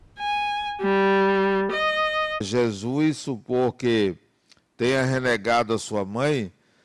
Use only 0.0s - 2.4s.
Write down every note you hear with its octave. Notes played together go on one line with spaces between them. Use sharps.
G#5
G3
D#5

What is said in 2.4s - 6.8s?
Jesus, supor que tenha renegado a sua mãe,